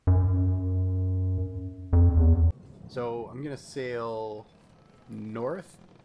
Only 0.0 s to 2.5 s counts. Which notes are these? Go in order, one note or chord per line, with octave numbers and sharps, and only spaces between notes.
F#2
F2
E2